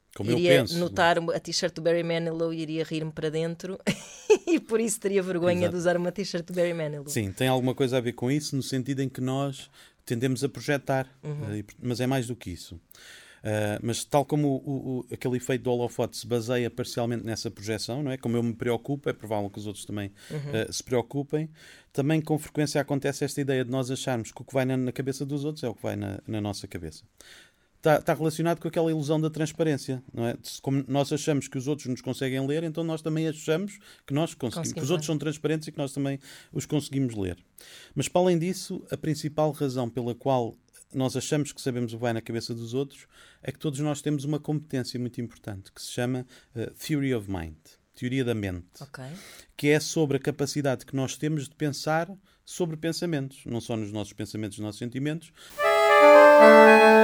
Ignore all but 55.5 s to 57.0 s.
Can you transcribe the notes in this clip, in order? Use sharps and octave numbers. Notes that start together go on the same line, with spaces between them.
D5
G#4 E5
D5
D4
C5
A3 E5
G#5
A3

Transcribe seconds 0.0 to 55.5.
Como eu iria penso. notar a t-shirt do Barry Manilow e iria rir-me para dentro e por isso teria vergonha Exato. de usar uma t-shirt do Barry Manilow. Sim, tem alguma coisa a ver com isso, no sentido em que nós tendemos a projetar, Uhum. eh, mas é mais do que isso. Uh, mas tal como o, o, aquele efeito do holofote se baseia parcialmente nessa projeção, não é? Como eu me preocupo, é provável que os outros também uhum. uh, se preocupem. Também com frequência acontece esta ideia de nós acharmos que o que vai na, na cabeça dos outros é o que vai na, na nossa cabeça está, está, relacionado com aquela ilusão da transparência, não é? Como nós achamos que os outros nos conseguem ler, então nós também achamos que nós conseguimos, que os outros são transparentes e que nós também os conseguimos ler. Mas para além disso, a principal razão pela qual nós achamos que sabemos o que vai na cabeça dos outros é que todos nós temos uma competência muito importante que se chama uh, Theory of Mind teoria da mente, okay. que é sobre a capacidade que nós temos de pensar sobre pensamentos, não só nos nossos pensamentos, nos nossos sentimentos,